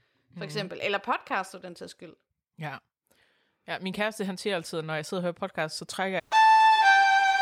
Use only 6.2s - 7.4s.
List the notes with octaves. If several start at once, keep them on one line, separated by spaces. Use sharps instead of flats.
A5
G5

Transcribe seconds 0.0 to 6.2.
for mm. eksempel, eller podcast for den til skyld. Ja. Ja, min kæreste, han siger altid, at når jeg sidder og hører podcast, så trækker